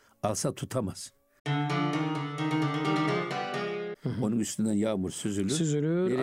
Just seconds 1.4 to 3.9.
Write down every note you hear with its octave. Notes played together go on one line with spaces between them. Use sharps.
D3
D3 F3
D#3
D3
D#3
D#3
D3
D#3
D#3 G3
D#3 G3
F3 G#3
G3 B3
F3 G#3